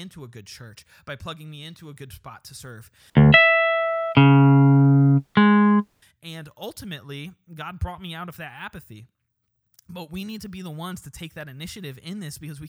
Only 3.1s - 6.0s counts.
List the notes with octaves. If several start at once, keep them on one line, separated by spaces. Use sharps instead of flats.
D2
E5
C#3
G#3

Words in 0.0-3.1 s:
into a good church, by plugging me into a good spot to serve.